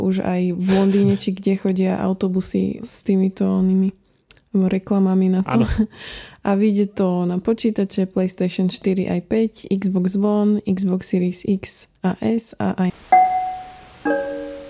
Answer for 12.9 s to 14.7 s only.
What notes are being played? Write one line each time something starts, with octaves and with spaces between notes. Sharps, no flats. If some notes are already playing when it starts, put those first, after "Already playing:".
F#5
D4 A#4 C#5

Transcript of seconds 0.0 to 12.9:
už aj v Londýne, či kde chodia autobusy s týmito onými reklamami na to. Ano. A vyjde to na počítače PlayStation 4 aj 5, Xbox One, Xbox Series X a S a aj